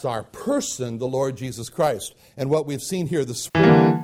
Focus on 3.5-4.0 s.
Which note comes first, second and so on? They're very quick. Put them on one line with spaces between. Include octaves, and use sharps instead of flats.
E3 G3 A#3 D3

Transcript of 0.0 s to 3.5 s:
our person, the Lord Jesus Christ. And what we've seen here this